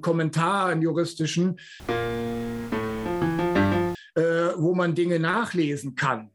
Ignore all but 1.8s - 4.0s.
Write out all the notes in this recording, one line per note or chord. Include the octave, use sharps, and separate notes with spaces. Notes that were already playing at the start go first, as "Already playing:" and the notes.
A#2 A#3
A2 A3
F3
E3
F3
G2 G3
F3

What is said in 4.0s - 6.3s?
wo man Dinge nachlesen kann.